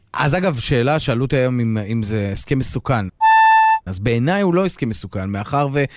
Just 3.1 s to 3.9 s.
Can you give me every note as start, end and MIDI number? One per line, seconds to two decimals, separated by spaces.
3.21 3.74 81